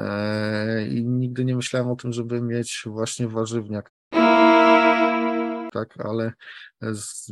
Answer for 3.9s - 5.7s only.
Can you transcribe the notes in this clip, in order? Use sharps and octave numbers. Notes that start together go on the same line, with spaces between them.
A#3 E4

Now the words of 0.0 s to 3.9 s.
i nigdy nie myślałem o tym, żeby mieć właśnie warzywniak,